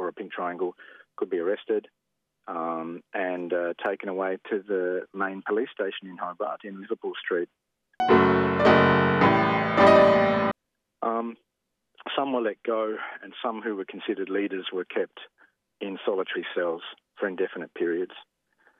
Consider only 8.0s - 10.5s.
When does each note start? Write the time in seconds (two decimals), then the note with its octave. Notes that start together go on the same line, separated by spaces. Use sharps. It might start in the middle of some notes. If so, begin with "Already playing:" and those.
Already playing: F#5
8.09 F#1 F#2 F#3 A3
8.59 D5
8.65 F#1 F#2 F#3 A3 D#5
9.21 A1 A2 G3
9.77 A1 A2 G3 D5
9.87 D#5
9.95 D5